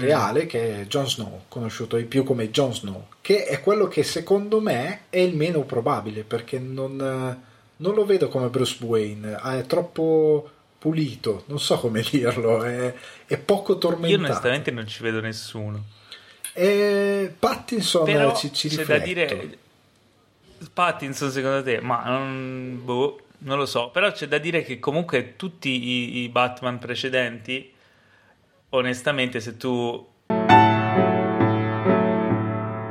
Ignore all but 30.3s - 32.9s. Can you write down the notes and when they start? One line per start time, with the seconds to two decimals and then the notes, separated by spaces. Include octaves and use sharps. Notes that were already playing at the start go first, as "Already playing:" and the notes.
Already playing: A2 F#3 A3
30.49 A2 F#5 A5
30.95 F#3 A3
31.40 A2
31.85 F#3 A3
32.30 A2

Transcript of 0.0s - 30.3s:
reale, che è Jon Snow, conosciuto di più come Jon Snow, che è quello che secondo me è il meno probabile, perché non, non lo vedo come Bruce Wayne, è troppo pulito, non so come dirlo, è, è poco tormentato. Io onestamente non ci vedo nessuno. E Pattinson Però ci, ci c'è da dire Pattinson secondo te, ma non, boh, non lo so, però c'è da dire che comunque tutti i, i Batman precedenti, onestamente se tu